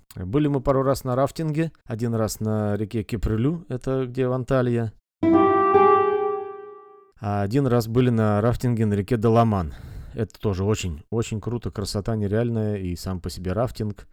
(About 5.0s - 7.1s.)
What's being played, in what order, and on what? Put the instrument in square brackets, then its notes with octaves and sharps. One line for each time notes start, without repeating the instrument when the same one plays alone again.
[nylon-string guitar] E4
[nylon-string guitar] F4 [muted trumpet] G4
[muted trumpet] G4 [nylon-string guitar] G#4